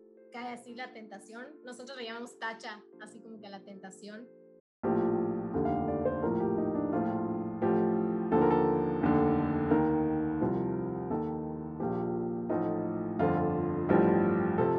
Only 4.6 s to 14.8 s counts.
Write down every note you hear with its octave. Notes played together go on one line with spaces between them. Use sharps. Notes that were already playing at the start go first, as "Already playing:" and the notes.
A#1 A2 F3 G4
F1 D#2 D3 G4
F5
D5
C5
A#1 A2 F3 A#4
G4
D#4
D4
A#1 A2 F3 F4
A1 A2 F3 G4
D#2 D3 F3 A4
A#4
A4
F1 D#2 D3
D#2 D#3 A#4
C2 C3 F3
D#2 D#3 A4
A#1 A#2 F3 G4
A1 A2 F3 D#4
G1 F2 D3 F3 F4
F4
A1 G2 F3 G4
C3 F3 A4